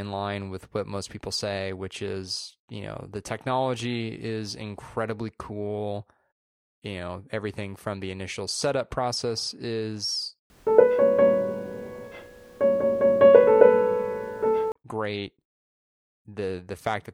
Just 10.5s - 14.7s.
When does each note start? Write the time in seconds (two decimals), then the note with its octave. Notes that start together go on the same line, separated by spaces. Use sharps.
10.67 A4
10.78 B4
10.99 C#5
11.19 C#5
12.61 C#5
12.80 C#5
13.01 C#5
13.21 C#5
13.35 B4
13.47 A4
13.61 B4
14.42 A4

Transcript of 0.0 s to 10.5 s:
in line with what most people say, which is you know the technology is incredibly cool. You know, everything from the initial setup process is